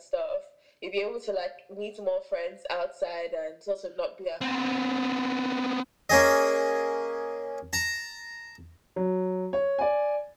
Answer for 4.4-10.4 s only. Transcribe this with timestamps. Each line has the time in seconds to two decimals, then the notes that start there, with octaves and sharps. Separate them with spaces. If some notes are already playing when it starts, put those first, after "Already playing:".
4.41 B3 C4
6.10 A#3 C#4 G#4 D#5
7.73 A5 A#5
8.96 F#3
9.53 C#5
9.78 D5 G#5